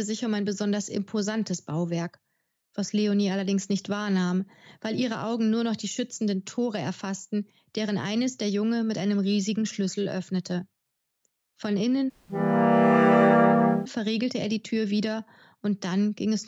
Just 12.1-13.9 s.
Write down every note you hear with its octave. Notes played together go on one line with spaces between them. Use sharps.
E3 G3 A#3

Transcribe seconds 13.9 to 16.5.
verriegelte er die Tür wieder und dann ging es